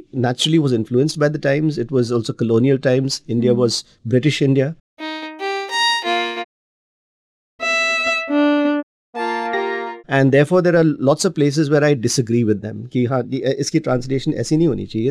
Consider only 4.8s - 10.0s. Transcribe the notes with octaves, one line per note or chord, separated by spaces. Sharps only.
D#4
G4
A#5
A#3 F4
E5
D4
A#3 F4 A5
F4 G4 A#4 A#6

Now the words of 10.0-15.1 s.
and therefore there are lots of places where I disagree with them कि हाँ इसकी ट्रांसलेशन ऐसी नहीं होनी चाहिए.